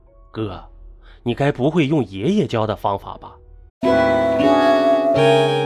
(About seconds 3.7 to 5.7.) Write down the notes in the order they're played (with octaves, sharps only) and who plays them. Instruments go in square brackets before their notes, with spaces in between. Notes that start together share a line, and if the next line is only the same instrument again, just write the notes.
[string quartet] D#2 A2 E4 [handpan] C4 F#4 B4 [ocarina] E5
[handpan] C#4 D4 G#4 [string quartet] F#4
[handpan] C#3 G#4 C#5 [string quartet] A#4 G5 G#5